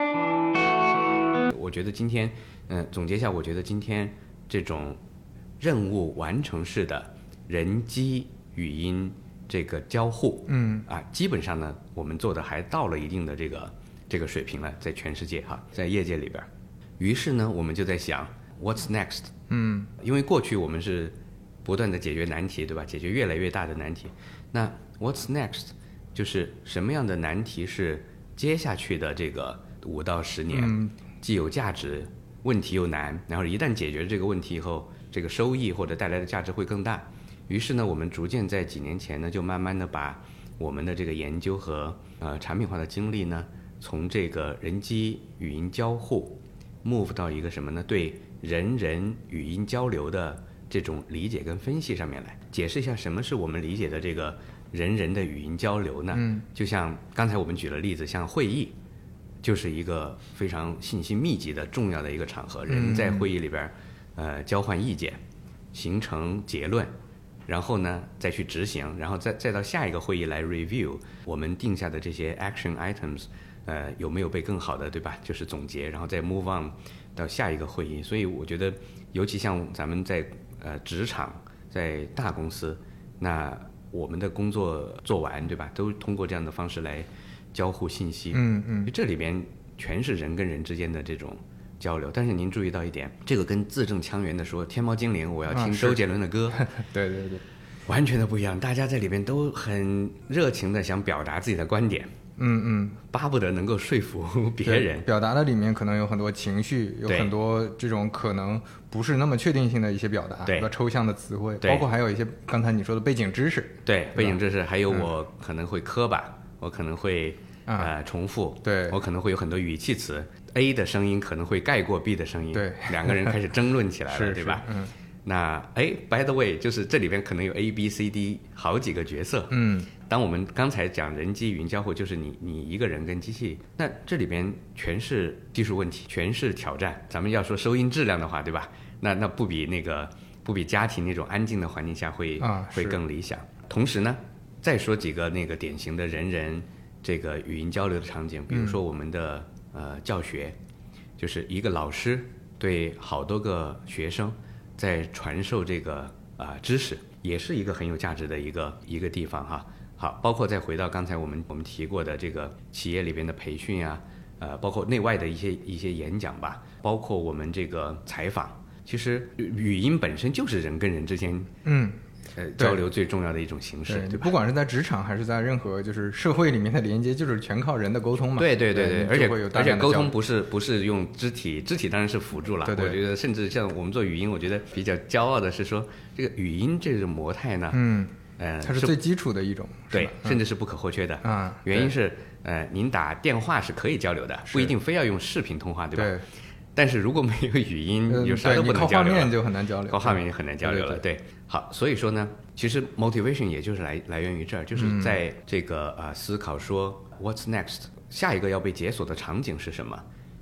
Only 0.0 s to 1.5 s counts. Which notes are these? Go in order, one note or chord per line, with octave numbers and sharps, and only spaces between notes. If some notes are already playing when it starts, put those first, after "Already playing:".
Already playing: D4
E3
A3 F#4
E3
B3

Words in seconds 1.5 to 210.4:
我觉得今天，呃，总结一下，我觉得今天这种任务完成式的人机语音这个交互，嗯。啊，基本上呢，我们做的还到了一定的这个这个水平了，在全世界哈，在业界里边。于是呢，我们就在想，What's next？嗯因为过去我们是不断的解决难题，对吧？解决越来越大的难题。那 What's next？就是什么样的难题是接下去的这个五到十年，嗯既有价值，问题又难，然后一旦解决这个问题以后，这个收益或者带来的价值会更大。于是呢，我们逐渐在几年前呢，就慢慢的把我们的这个研究和呃产品化的精力呢，从这个人机语音交互 move 到一个什么呢？对人人语音交流的这种理解跟分析上面来，解释一下什么是我们理解的这个人人的语音交流呢？嗯，就像刚才我们举了例子，像会议，就是一个非常信息密集的重要的一个场合，人在会议里边，呃，交换意见，形成结论。然后呢，再去执行，然后再再到下一个会议来 review 我们定下的这些 action items，呃，有没有被更好的，对吧？就是总结，然后再 move on 到下一个会议。所以我觉得，尤其像咱们在呃职场，在大公司，那我们的工作做完，对吧？都通过这样的方式来交互信息。嗯嗯，这里边全是人跟人之间的这种交流。但是您注意到一点，这个跟字正腔圆的说“天猫精灵”，我要听周杰伦的歌。对对对，完全的不一样，大家在里边都很热情的想表达自己的观点，嗯嗯，巴不得能够说服别人。表达的里面可能有很多情绪，有很多这种可能不是那么确定性的一些表达，比较？抽象的词汇，对。包括还有一些刚才你说的背景知识，对，背景知识还有我可能会磕巴，我可能会啊。呃重复，对。我可能会有很多语气词，A 的声音可能会盖过 B 的声音，对。两个人开始争论起来了， 是。对吧？嗯 那哎，by the way，就是这里边可能有 A、B、C、D 好几个角色，嗯当我们刚才讲人机语音交互，就是你你一个人跟机器，那这里边全是技术问题，全是挑战。咱们要说收音质量的话，对吧？那那不比那个不比家庭那种安静的环境下会、会啊会更理想。同时呢，再说几个那个典型的人人这个语音交流的场景，比如说我们的、呃教学，就是一个老师对好多个学生在传授这个啊、知识，也是一个很有价值的一个一个地方哈。好，包括再回到刚才我们我们提过的这个企业里边的培训啊，呃，包括内外的一些一些演讲吧，包括我们这个采访，其实语语音本身就是人跟人之间嗯，呃交流最重要的一种形式，对？不管是在职场还是在任何就是社会里面的连接，就是全靠人的沟通嘛。对对对对，而且而且沟通不是不是用肢体，肢体当然是辅助了。对对我觉得甚至像我们做语音，我觉得比较骄傲的是说，这个语音这种模态呢，嗯，呃，它是最基础的一种，对，甚至是不可或缺的。啊，原因是呃，您打电话是可以交流的，不一定非要用视频通话，对吧？对，但是如果没有语音，呃你啥都不能交流靠画面就很难交流，靠画面就很难交流了。对对，好，所以说呢，其实 motivation 也就是来来源于这儿，嗯就是在这个呃思考说 what's next，下一个要被解锁的场景是什么，